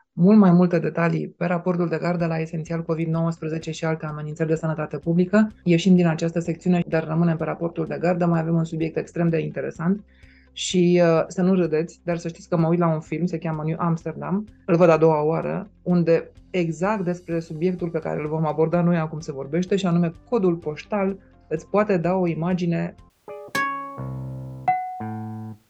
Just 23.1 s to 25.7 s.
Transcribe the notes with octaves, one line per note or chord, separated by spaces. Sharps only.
G#4 D5
C#4 C#5
C2
F#5
A2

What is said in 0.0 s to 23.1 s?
Mult mai multe detalii pe raportul de gardă la esențial COVID-19 și alte amenințări de sănătate publică. Ieșim din această secțiune, dar rămânem pe raportul de gardă. Mai avem un subiect extrem de interesant și uh, să nu râdeți, dar să știți că mă uit la un film, se cheamă New Amsterdam, îl văd a doua oară, unde exact despre subiectul pe care îl vom aborda noi acum se vorbește, și anume codul poștal îți poate da o imagine